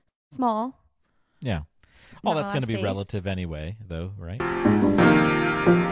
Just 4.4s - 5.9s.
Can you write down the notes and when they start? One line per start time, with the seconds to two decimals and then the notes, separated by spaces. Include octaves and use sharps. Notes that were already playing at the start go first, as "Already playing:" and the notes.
Already playing: D2 C3 F3
4.65 G#2
4.82 G2
4.98 C3 D#3 F3 A#3
5.66 F3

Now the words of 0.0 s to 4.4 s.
small. Yeah. Well, that's going to be relative anyway, though, right?